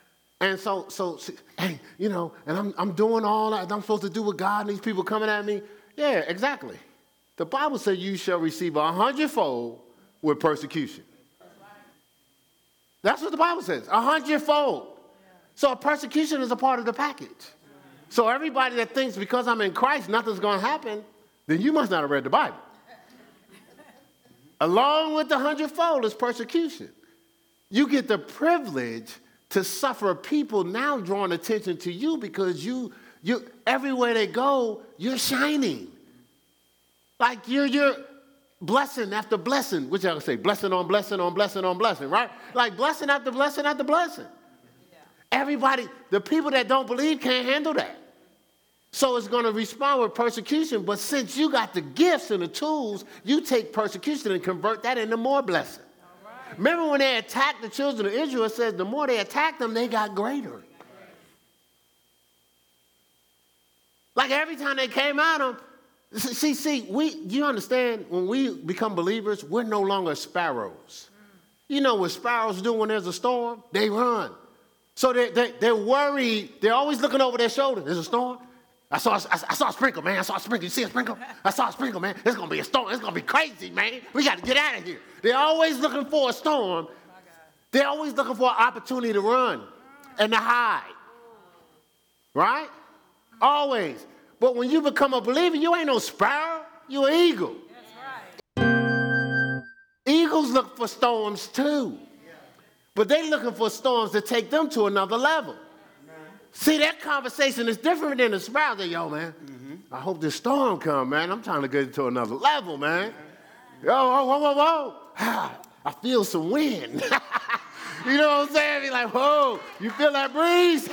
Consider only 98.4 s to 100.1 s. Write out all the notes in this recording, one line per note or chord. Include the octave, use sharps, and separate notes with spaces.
C3 A#3 G6